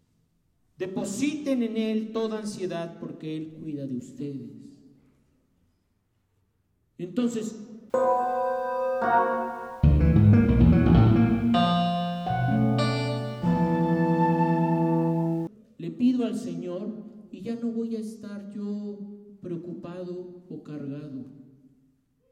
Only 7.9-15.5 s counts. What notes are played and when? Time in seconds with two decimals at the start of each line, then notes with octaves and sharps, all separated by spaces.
7.94 B3 C5
9.01 A#3 F#4 F#5
9.83 D2
10.00 E3
10.16 G#2
10.33 A#3
10.48 B1
10.60 E2
10.72 F#3
10.86 A1
10.97 A2
11.16 A#3
11.54 F3
12.27 B2 F#5
12.48 A3 C#4
12.79 D4
13.43 E3 F3 A3 B3 A5